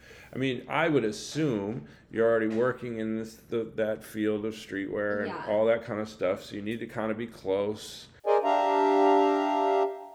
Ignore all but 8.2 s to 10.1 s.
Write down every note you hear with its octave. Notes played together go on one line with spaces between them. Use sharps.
G#4 A#4 C5 D5 D#5 G#5
D4 G4 E5 F5 A#5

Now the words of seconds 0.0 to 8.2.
I mean, I would assume you're already working in this the, that field of streetwear and Yeah. all that kind of stuff. So you need to kind of be close.